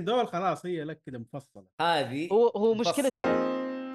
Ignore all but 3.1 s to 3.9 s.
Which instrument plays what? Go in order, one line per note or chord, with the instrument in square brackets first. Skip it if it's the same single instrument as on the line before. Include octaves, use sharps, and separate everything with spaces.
[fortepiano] F3 A#3 D#4 G#4 [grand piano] C4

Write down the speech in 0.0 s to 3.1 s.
دول خلاص هي لك كذا مفصلة. هذه هو هو مشكلتي